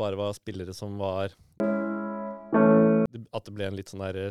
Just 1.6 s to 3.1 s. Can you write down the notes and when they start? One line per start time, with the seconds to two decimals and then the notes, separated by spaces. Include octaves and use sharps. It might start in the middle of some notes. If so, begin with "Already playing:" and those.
Already playing: G#3 C#4 E4
2.53 E3 A3 C#4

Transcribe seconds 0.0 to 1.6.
bare var spillere som var